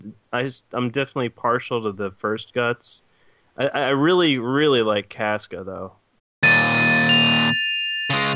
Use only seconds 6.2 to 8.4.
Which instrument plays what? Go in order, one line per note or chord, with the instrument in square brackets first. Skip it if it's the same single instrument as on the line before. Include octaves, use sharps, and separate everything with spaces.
[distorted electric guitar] D#2 A#2 [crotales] A6 D#7
[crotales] F7
[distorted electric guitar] C#3 G#3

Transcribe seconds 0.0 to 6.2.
I just, I'm definitely partial to the first Guts. I, I really really like Casca though.